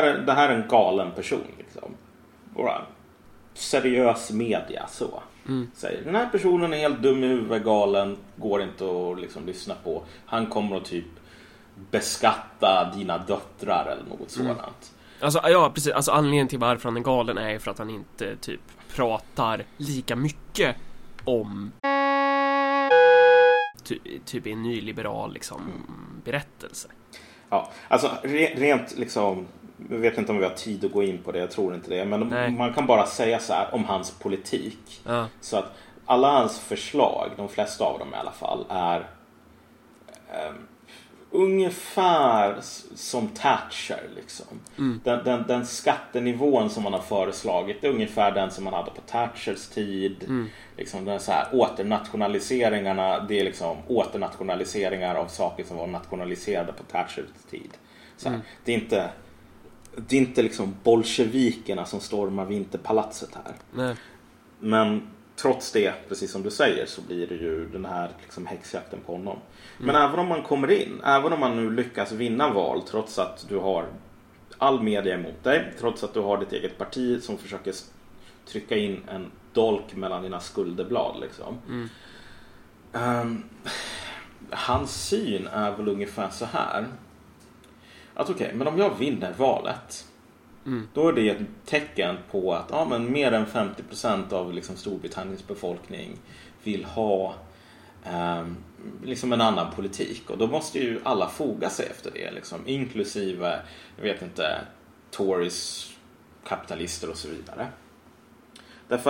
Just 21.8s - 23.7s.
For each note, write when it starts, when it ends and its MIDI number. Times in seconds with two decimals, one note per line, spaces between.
21.84 22.90 61
22.91 23.58 71
22.91 23.65 80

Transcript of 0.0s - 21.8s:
är, det här är en galen person. Liksom. Bara seriös media så. Säger den här personen är helt dum i huvudet, galen, går inte att liksom lyssna på. Han kommer att typ beskatta dina döttrar eller något sådant. Alltså, ja precis, alltså anledningen till varför han är galen är ju för att han inte typ pratar lika mycket om